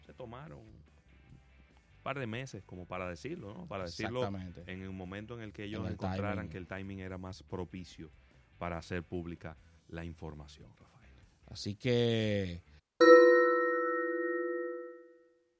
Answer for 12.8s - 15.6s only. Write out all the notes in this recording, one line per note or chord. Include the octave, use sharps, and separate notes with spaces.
E4 F4 B4 E6 F#6 A#6